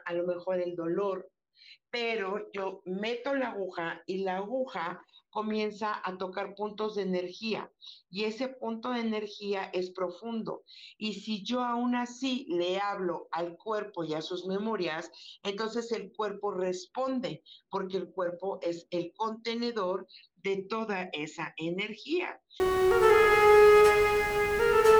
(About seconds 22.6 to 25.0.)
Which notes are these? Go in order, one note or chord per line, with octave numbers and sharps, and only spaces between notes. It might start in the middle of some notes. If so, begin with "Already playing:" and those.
Already playing: F#4
A#4
A4
G#4
G#4
A#4
A4
A4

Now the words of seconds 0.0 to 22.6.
a lo mejor el dolor, pero yo meto la aguja y la aguja comienza a tocar puntos de energía y ese punto de energía es profundo. Y si yo aún así le hablo al cuerpo y a sus memorias, entonces el cuerpo responde porque el cuerpo es el contenedor de toda esa energía.